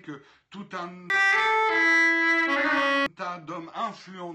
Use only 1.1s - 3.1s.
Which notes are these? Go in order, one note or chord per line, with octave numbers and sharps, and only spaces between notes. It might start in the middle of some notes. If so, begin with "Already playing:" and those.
Already playing: G4
A4
E4
C#4
D4
D#4
C#4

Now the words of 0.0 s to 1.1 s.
que tout un